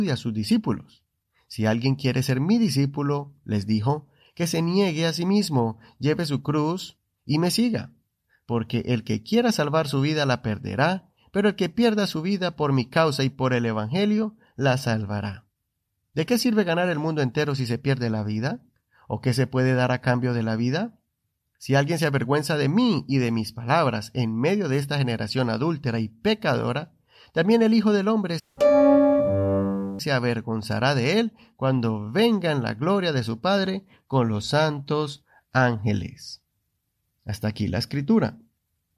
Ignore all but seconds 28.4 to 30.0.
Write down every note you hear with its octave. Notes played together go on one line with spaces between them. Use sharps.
C#4 D5
G2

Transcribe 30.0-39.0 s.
se avergonzará de él cuando venga en la gloria de su Padre con los santos ángeles. Hasta aquí la escritura.